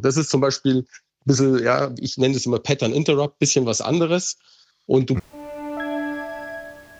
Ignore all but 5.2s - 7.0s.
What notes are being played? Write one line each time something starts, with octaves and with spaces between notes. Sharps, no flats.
D4
E5 G#6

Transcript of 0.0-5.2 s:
Das ist zum Beispiel bisschen, ja, ich nenne es immer Pattern Interrupt, bisschen was anderes. Und du Mhm.